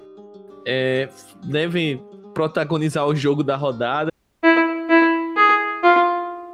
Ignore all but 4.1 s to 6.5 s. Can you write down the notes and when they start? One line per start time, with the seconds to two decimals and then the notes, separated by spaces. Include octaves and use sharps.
4.43 E4
4.89 E4
5.37 G#4
5.83 F4